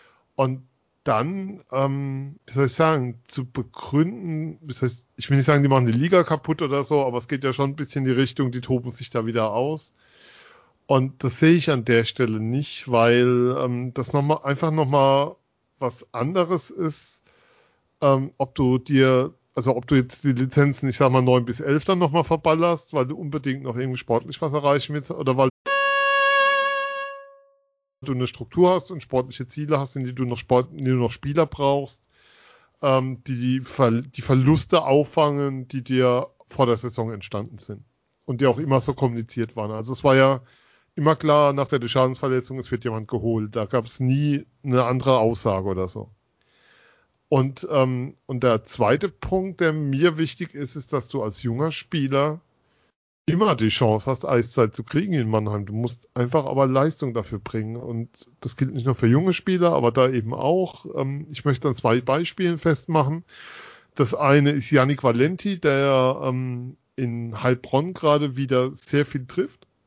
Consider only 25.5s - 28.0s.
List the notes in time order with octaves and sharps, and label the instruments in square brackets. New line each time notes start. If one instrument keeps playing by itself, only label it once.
[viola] C#5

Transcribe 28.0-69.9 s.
du eine Struktur hast und sportliche Ziele hast, in die du noch Sport, in die du noch Spieler brauchst, ähm, die die, Ver die Verluste auffangen, die dir vor der Saison entstanden sind. und die auch immer so kommuniziert waren. Also es war ja immer klar nach der Schadensverletzung, es wird jemand geholt. Da gab es nie eine andere Aussage oder so. Und, ähm, und der zweite Punkt, der mir wichtig ist, ist, dass du als junger Spieler immer die Chance hast, Eiszeit zu kriegen in Mannheim. Du musst einfach aber Leistung dafür bringen. Und das gilt nicht nur für junge Spieler, aber da eben auch. Ähm, ich möchte an zwei Beispielen festmachen. Das eine ist Yannick Valenti, der ähm, in Heilbronn gerade wieder sehr viel trifft.